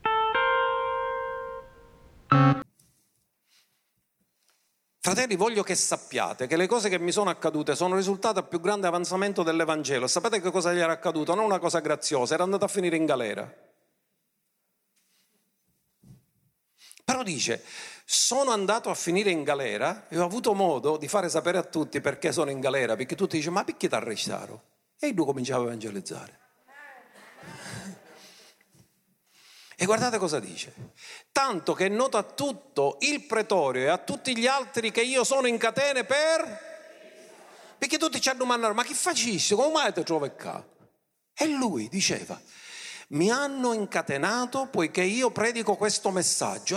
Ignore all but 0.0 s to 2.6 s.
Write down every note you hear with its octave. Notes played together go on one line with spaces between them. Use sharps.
A4
A#4 C5
C#3 C4 E6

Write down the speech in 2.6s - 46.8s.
Fratelli, voglio che sappiate che le cose che mi sono accadute sono risultate al più grande avanzamento dell'Evangelo. Sapete che cosa gli era accaduto? Non una cosa graziosa, era andato a finire in galera. Però dice, sono andato a finire in galera e ho avuto modo di fare sapere a tutti perché sono in galera, perché tutti dicono, ma perché ti arrestarono? E lui cominciava a evangelizzare. E guardate cosa dice. Tanto che nota a tutto il pretorio e a tutti gli altri che io sono in catene per... Perché tutti ci hanno domandato, ma che facisci? Come mai ti trovi qua? E lui diceva, mi hanno incatenato poiché io predico questo messaggio.